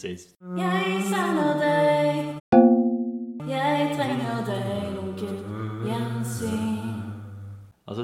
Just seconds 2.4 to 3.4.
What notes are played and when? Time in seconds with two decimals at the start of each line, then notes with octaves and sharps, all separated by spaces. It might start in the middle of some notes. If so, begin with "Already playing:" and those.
2.52 A#3 B3 F4 C5 F5 G5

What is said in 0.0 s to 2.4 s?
sist? Jeg savner deg,